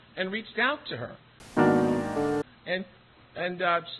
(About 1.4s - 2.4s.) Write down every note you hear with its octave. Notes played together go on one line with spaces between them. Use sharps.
G#2 B2 D#3 A#3 D4 F#4
D3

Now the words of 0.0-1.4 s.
and reached out to her,